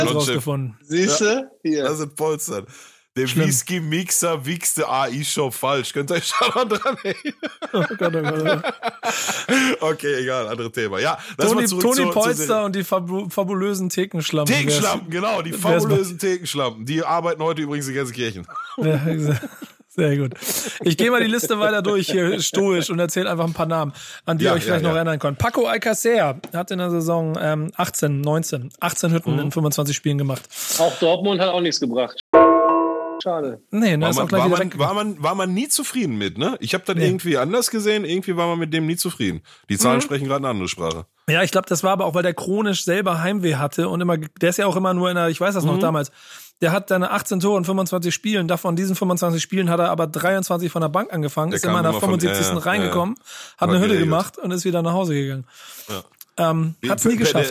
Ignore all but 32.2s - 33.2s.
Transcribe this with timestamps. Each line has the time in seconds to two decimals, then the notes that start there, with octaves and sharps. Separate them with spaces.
32.33 E4 G4 A#4 C5 E5
32.69 B5